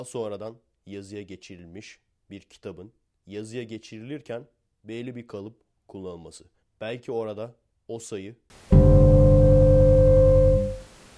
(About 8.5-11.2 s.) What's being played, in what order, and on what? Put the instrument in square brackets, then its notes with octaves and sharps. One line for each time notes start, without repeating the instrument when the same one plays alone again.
[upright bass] F1 [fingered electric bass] G2 D3 G3 [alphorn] C5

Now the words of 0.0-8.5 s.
sonradan yazıya geçirilmiş bir kitabın yazıya geçirilirken belli bir kalıp kullanılması. Belki orada o sayı